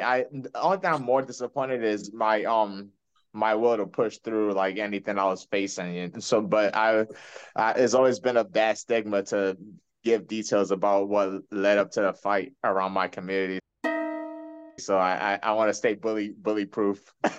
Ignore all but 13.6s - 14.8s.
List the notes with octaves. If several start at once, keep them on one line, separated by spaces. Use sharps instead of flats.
D#4 D#5 E5